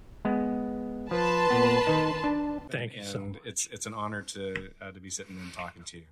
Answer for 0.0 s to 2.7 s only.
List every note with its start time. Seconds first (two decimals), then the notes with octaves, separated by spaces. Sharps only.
0.25 G#3 B3
1.11 F3 B4 A5 C6
1.50 A#2 B3
1.87 D#3 D#4
2.24 D4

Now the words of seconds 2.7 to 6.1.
Thank and, you so much. It's it's an honor to uh, to be sitting and talking to you.